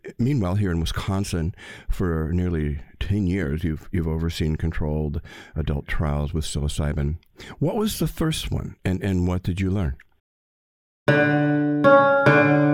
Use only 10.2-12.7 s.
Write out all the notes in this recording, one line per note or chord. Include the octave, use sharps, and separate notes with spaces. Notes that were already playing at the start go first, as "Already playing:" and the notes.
D3
C#4
D3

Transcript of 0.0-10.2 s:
meanwhile, here in Wisconsin, for nearly 10 years, you've, you've overseen controlled adult trials with psilocybin. What was the first one, and, and what did you learn?